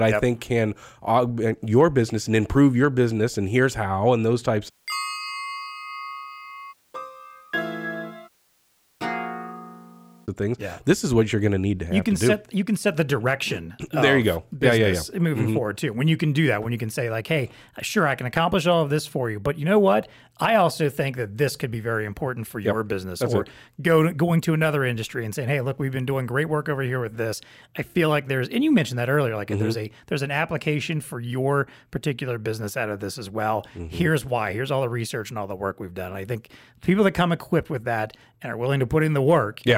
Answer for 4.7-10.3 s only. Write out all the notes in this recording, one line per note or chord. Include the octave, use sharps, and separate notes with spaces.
C#6 D#6 C7
C5 D6 D#6
E3 A3 F4 E5 G#6 F7
F3 A#3 F#4 G#4